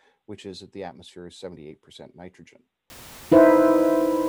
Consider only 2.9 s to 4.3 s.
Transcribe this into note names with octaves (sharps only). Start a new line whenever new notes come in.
D#4 E4 B4 C5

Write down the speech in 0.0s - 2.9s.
which is that the atmosphere is 78% nitrogen.